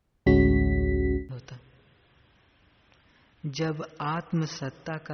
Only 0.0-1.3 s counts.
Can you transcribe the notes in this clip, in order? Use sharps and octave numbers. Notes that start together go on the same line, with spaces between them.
A1 D2 G#3 C#4 F#4 B6